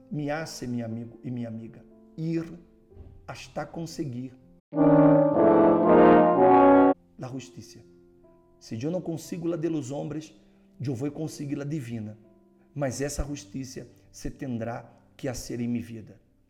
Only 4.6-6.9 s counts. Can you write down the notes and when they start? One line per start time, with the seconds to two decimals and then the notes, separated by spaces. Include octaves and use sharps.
4.75 D#3 C#4 D4
5.34 F2 G#2 B2 A3 D4 E4
5.83 F3 G#3 A#3 D#4 F4
6.36 B2 C#4 F#4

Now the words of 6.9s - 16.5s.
a justiça. Se eu não consigo la de los hombres, eu vou conseguir la divina. Mas essa justiça se tendrá que a ser em minha vida.